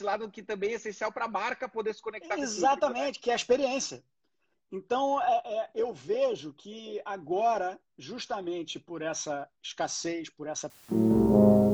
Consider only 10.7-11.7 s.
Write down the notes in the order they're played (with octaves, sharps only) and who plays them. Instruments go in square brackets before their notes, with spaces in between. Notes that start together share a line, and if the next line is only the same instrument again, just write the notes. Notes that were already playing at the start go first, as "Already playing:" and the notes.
[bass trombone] A2 [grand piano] F#3
[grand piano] C2
[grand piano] C2 [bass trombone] G#2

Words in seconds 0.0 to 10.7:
lado que também é essencial para a marca poder se conectar Exatamente, com Exatamente, né? que é a experiência. Então, é, é, eu vejo que agora, justamente por essa escassez, por essa